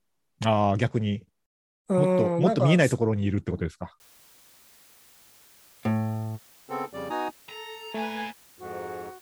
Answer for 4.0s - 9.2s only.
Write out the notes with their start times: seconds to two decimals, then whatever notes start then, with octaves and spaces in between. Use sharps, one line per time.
5.85 A2
6.70 C#3 B3 C4 A4
6.93 F2 C#3 G3 D5
7.10 B3 D#4 F#4 G#5 A#5 D#6
7.49 A4 A#5
7.94 A#2 A3 B4 G#5 A#5
8.59 F2 G#2 F#4